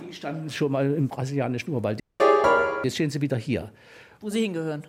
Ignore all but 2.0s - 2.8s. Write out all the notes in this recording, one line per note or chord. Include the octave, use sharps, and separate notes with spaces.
E4 G4 G#4 C#5 D5
A#4 C#5 B5 F6